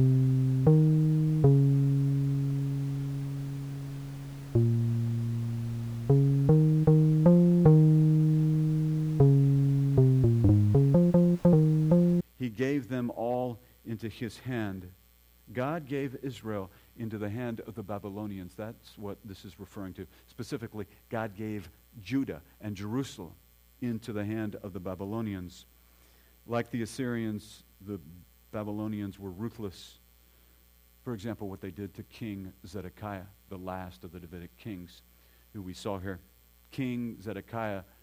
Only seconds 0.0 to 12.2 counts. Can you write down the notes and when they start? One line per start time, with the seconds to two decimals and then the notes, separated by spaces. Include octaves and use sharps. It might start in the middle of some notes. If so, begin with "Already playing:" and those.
Already playing: C3
0.67 D#3
1.44 C#3
4.55 A#2
6.10 C#3
6.49 D#3
6.87 D#3
7.26 F3
7.66 D#3
9.20 C#3
9.98 C3
10.24 A#2
10.44 G2
10.49 G#2
10.75 C#3
10.94 F3
11.14 F3
11.45 F3
11.53 D#3
11.91 F3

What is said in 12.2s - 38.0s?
He gave them all into his hand. God gave Israel into the hand of the Babylonians. That's what this is referring to. Specifically, God gave Judah and Jerusalem into the hand of the Babylonians. Like the Assyrians, the Babylonians were ruthless. For example, what they did to King Zedekiah, the last of the Davidic kings, who we saw here. King Zedekiah,